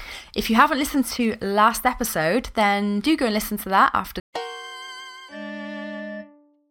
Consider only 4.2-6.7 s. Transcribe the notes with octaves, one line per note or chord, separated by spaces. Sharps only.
F#4 A#4 A#5 C6 G6
G#3 D4 D#5 A6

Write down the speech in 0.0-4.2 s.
If you haven't listened to last episode, then do go and listen to that after